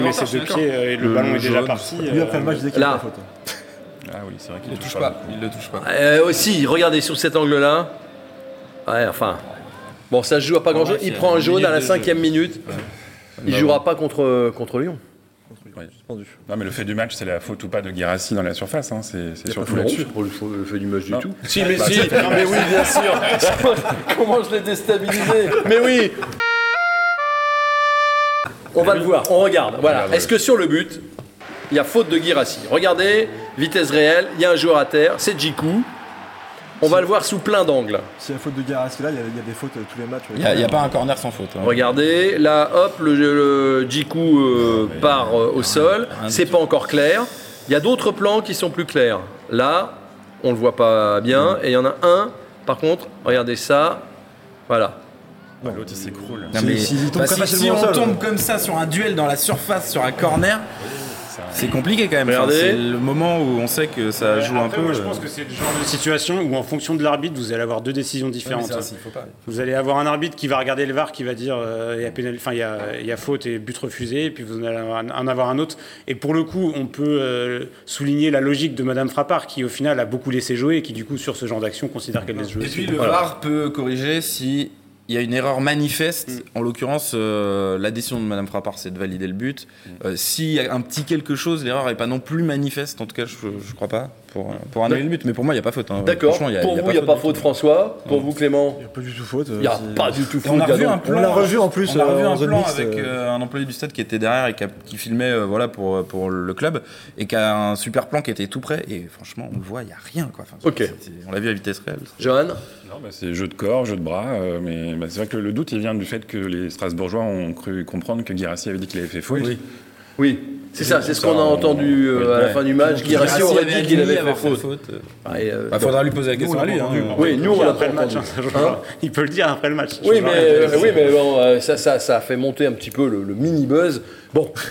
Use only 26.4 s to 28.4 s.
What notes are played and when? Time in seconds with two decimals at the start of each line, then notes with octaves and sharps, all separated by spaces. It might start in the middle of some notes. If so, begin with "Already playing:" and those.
Already playing: A#4
26.75 F5
27.19 D5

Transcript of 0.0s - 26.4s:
il, met ses deux pieds et le Le ballon est déjà parti. Lui, après le match, qu'il a la faute. Ah oui, c'est vrai qu'il Il le touche pas. Il le touche pas. Euh, aussi, regardez sur cet angle-là. Ouais, enfin. Bon, ça se joue à pas grand-chose. ouais, Il prend un une jaune à la cinquième minute. Il Bah, jouera pas contre, contre Lyon. Oui. Non, mais le fait du match, c'est la faute ou pas de Guirassi dans la surface. hein, C'est surtout pas de là-dessus. pour le, fait du match du Non. tout. Si, mais Bah, si, mais oui, bien sûr. Comment je l'ai déstabilisé Mais oui,